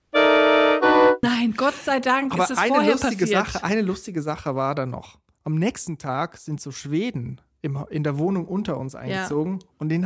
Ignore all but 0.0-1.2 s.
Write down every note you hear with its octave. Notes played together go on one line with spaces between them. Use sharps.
D#4 A4 A#4 D5 E5
D4 D#4 F#4 B4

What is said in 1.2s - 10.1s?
Nein, Gott sei Dank Aber ist es eine vorher lustige passiert. Sache, eine lustige Sache war da noch. Am nächsten Tag sind so Schweden im, in der Wohnung unter uns eingezogen und den